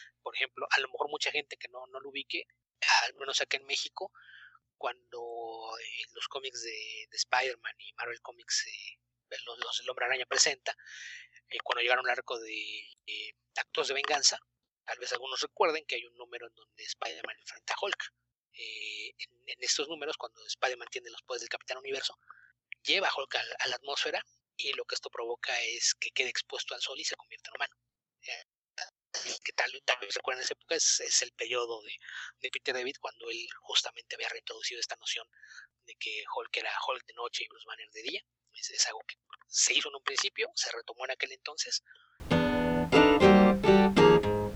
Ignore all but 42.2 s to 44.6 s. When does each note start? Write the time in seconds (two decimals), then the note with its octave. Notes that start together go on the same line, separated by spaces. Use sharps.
42.31 E2 B3 D4
42.92 D4 D#4 G#4 A4 B4 F5
43.20 F#3 G3 A#3 G4 C5
43.63 G3 F#4 G4 A4
43.96 D#2 F3 A#3 D#4 G#4 A#4
44.23 G#2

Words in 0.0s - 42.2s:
Por ejemplo, a lo mejor mucha gente que no, no lo ubique, al menos acá en México, cuando los cómics de, Spider-Man y Marvel Comics, los, los, El Hombre Araña presenta, cuando llegaron al arco de Actos de Venganza, tal vez algunos recuerden que hay un número en donde Spider-Man enfrenta a Hulk eh, en, estos números, cuando Spider-Man tiene los poderes del Capitán Universo, lleva a Hulk a, la atmósfera y lo que esto provoca es que quede expuesto al sol y se convierta en humano. Que tal, vez recuerden esa época es, el periodo de, Peter David cuando él justamente había reintroducido esta noción de que Hulk era Hulk de noche y Bruce Banner de día. es algo que se hizo en un principio, se retomó en aquel entonces,